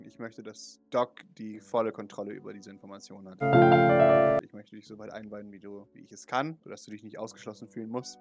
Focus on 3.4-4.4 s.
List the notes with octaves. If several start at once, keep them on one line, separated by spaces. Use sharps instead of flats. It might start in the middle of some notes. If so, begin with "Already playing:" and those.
Already playing: C#3 A3 F5
C#3 F3 A3 F5
G5
F5
D5
E5
D5